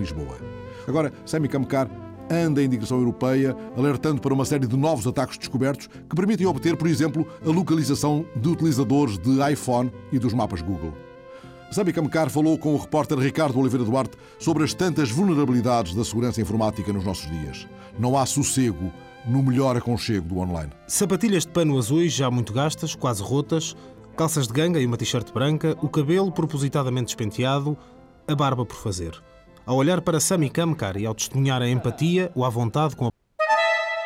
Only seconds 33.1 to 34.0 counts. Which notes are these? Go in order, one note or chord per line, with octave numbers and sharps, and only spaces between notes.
D#5
A5
E5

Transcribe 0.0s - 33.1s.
Lisboa. Agora, Sami Kamkar anda em direção europeia, alertando para uma série de novos ataques descobertos que permitem obter, por exemplo, a localização de utilizadores de iPhone e dos mapas Google. Sami Kamkar falou com o repórter Ricardo Oliveira Duarte sobre as tantas vulnerabilidades da segurança informática nos nossos dias. Não há sossego no melhor aconchego do online. Sapatilhas de pano azuis já muito gastas, quase rotas, calças de ganga e uma t-shirt branca, o cabelo propositadamente despenteado, a barba por fazer. Ao olhar para Sami Kamkar e ao testemunhar a empatia ou a vontade com a